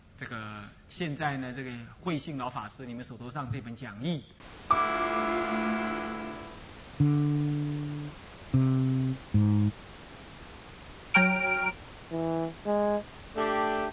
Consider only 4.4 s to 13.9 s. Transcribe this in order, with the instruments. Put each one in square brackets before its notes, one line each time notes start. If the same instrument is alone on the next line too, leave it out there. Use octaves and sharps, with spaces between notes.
[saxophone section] D2 G2 E4 [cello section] A3 F4 [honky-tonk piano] D6
[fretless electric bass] D3
C3
G#2
[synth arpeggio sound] F#3 C#5 G5 A#5 F6 D7
[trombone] E3
G#3
[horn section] A3 D4 G4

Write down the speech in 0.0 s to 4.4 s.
这个现在呢，这个慧信老法师你们手头上这本讲义，